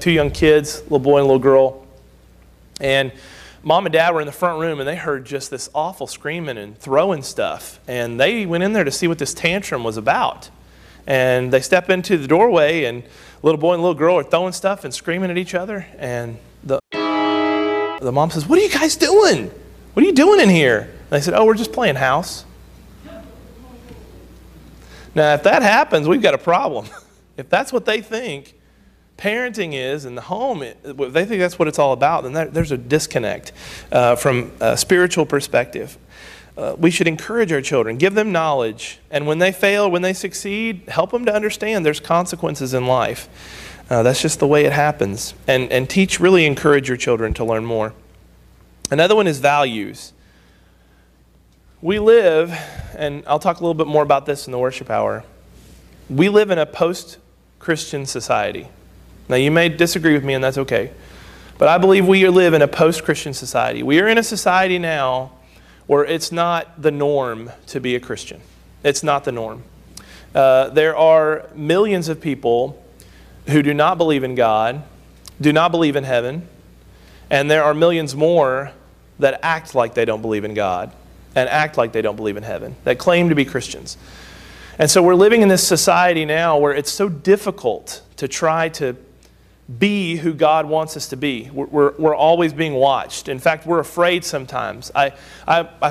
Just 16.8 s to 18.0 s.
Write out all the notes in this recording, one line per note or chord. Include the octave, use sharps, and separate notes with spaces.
G#2 D#4 E4 G#4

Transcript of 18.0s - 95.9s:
the mom says, What are you guys doing? What are you doing in here? And they said, Oh, we're just playing house. Now, if that happens, we've got a problem. if that's what they think parenting is in the home, they think that's what it's all about, then that, there's a disconnect uh, from a spiritual perspective. Uh, we should encourage our children, give them knowledge, and when they fail, when they succeed, help them to understand there's consequences in life. Uh, that's just the way it happens. And, and teach, really encourage your children to learn more. Another one is values. We live, and I'll talk a little bit more about this in the worship hour. We live in a post Christian society. Now, you may disagree with me, and that's okay. But I believe we live in a post Christian society. We are in a society now where it's not the norm to be a Christian. It's not the norm. Uh, there are millions of people who do not believe in God, do not believe in heaven, and there are millions more that act like they don't believe in God and act like they don't believe in heaven, that claim to be Christians. And so we're living in this society now where it's so difficult to try to be who God wants us to be. We're, we're, we're, always being watched. In fact, we're afraid sometimes. I, I, I